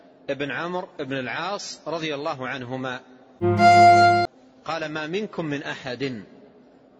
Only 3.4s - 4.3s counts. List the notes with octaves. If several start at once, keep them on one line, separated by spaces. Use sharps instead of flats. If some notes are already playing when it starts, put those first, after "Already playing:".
Already playing: G#2 F3
F5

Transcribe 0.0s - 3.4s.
بن عمرو بن العاص رضي الله عنهما.